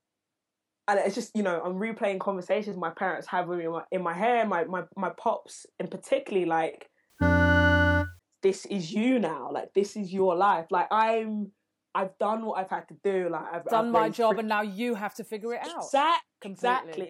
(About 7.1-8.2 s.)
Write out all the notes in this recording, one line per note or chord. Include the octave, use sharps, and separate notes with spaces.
F2 D4 F#6